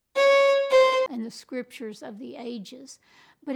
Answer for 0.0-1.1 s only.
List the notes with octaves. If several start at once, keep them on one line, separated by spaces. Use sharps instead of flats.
C#5
C5